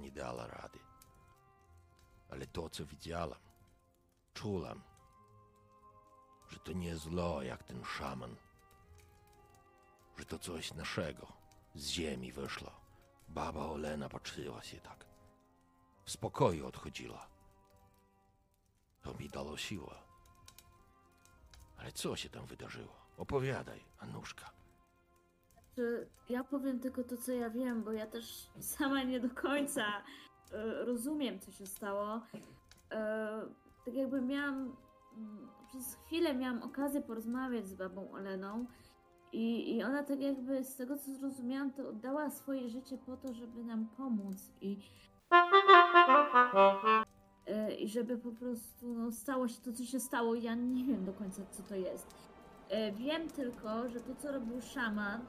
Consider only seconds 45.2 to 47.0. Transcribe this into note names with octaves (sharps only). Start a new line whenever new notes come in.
F4
G4
G4
F4
F4
C4
D4
B3
G3
A3